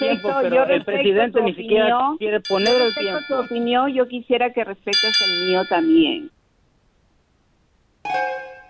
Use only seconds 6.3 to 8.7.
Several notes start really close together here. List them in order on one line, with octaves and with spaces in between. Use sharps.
G#5 F#5 C5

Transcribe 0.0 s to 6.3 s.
tiempo, pero yo el presidente ni siquiera quiere poner Yo el respeto tiempo. tu opinión, yo quisiera que respetes el mío también,